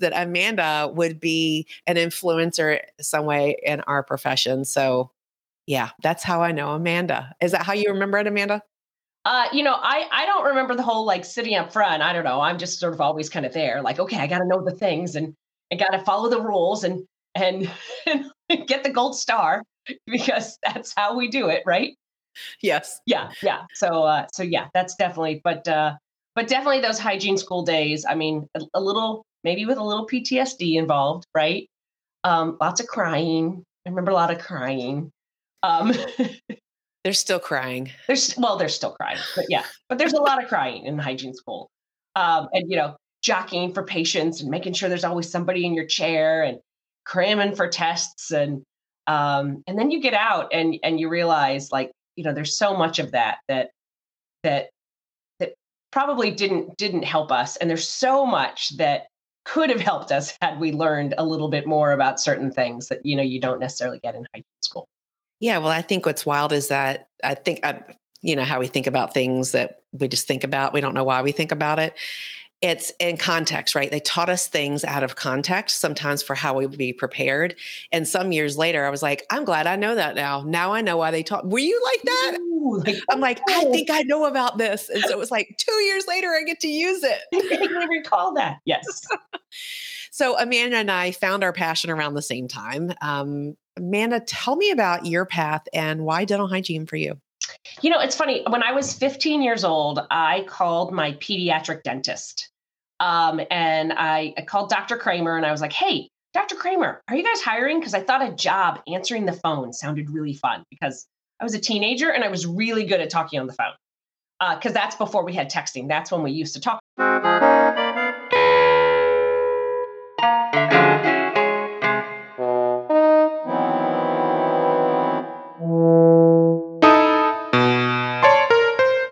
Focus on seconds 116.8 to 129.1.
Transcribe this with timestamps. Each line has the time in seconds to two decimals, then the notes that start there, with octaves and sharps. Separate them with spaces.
116.99 G#3 C4 F#4
117.23 F3 G#3 G#4
117.41 A#3 C#4 D#4
117.76 A#3 D5 B5
117.96 B3 F5
118.33 G#4 B4
120.18 A#3 A#5
120.53 D3 E5
120.71 D3 F3 F#3 G#3 C4 C#4
121.03 C#4 E4 F#4 G#4
121.35 G#3 G#4 C#5
121.82 C3 G#3
122.39 B2
122.90 D#4
123.45 D#3 E3 F#3 B3 C4 E4
125.61 E3
126.82 D#4 E4 A4 A5 D#6
127.53 B2
128.23 C#5 D5 A5 C6
128.50 A#4
128.79 C5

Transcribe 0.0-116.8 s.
that Amanda would be an influencer some way in our profession. So yeah, that's how I know Amanda. Is that how you remember it, Amanda? Uh, you know, I I don't remember the whole like sitting up front. I don't know. I'm just sort of always kind of there, like, okay, I got to know the things and I got to follow the rules and and, and get the gold star because that's how we do it, right? Yes. Yeah, yeah. So uh, so yeah, that's definitely. But uh, but definitely those hygiene school days. I mean, a, a little maybe with a little PTSD involved, right? Um, lots of crying. I remember a lot of crying. Um, they're still crying. There's well, they're still crying, but yeah, but there's a lot of crying in hygiene school, um, and you know, jockeying for patients and making sure there's always somebody in your chair and cramming for tests and um, and then you get out and and you realize like you know there's so much of that that that that probably didn't didn't help us and there's so much that could have helped us had we learned a little bit more about certain things that you know you don't necessarily get in high school yeah, well, I think what's wild is that I think you know how we think about things that we just think about. We don't know why we think about it. It's in context, right? They taught us things out of context, sometimes for how we would be prepared. And some years later, I was like, I'm glad I know that now. Now I know why they taught. Were you like that? Ooh, like, I'm like, I think I know about this. And so it was like two years later, I get to use it. I recall that. Yes. so Amanda and I found our passion around the same time. Um, Amanda, tell me about your path and why dental hygiene for you. You know, it's funny. When I was 15 years old, I called my pediatric dentist um, and I, I called Dr. Kramer and I was like, hey, Dr. Kramer, are you guys hiring? Because I thought a job answering the phone sounded really fun because I was a teenager and I was really good at talking on the phone. Because uh, that's before we had texting. That's when we used to talk